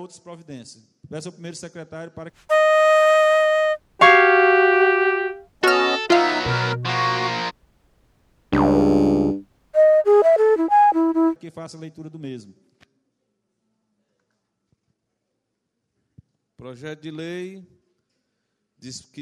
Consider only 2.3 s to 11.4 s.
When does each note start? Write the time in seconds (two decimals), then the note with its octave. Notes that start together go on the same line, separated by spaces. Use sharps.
2.50 D#5
4.01 F#4 G4 F5 C#6 G#6
5.64 B3 C#4 F#4 A4 D#5 F6
6.10 F#3 B3 D#4 F4 E5 F5
6.45 B2 A#4
6.85 F3 A#3 F#4
8.53 C#2 G2
9.75 D#5
10.05 G#4
10.23 E5
10.38 A4
10.57 E4
10.70 G#5
10.94 E4
11.14 E4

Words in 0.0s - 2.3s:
outras providências. Peço ao primeiro secretário para